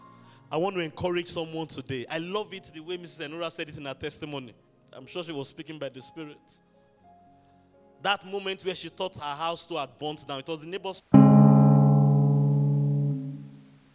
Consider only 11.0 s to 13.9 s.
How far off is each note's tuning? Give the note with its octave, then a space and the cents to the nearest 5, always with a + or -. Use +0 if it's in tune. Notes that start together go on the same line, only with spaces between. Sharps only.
D3 -40 G#3 +0 C4 +40